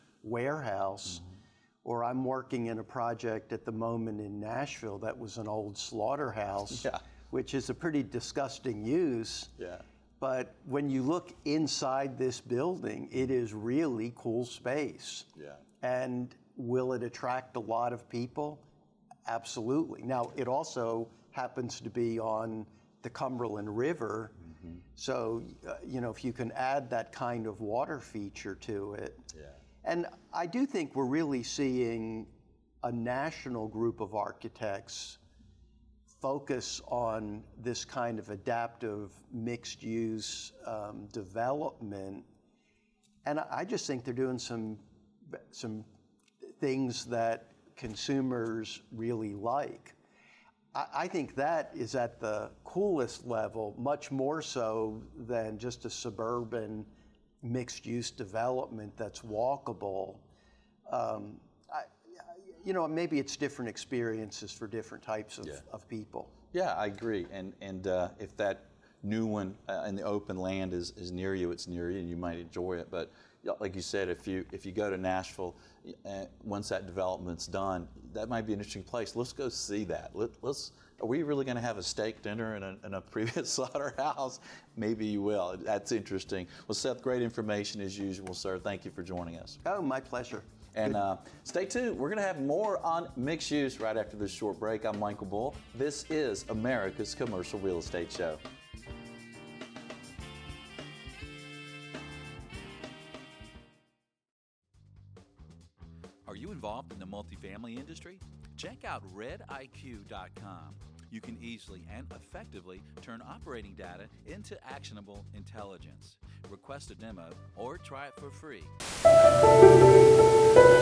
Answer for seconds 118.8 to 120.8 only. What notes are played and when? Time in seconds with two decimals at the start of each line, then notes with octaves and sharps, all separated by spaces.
119.05 E5
119.24 D5
119.43 A4
119.62 G4
119.81 A4
120.19 A4
120.56 B4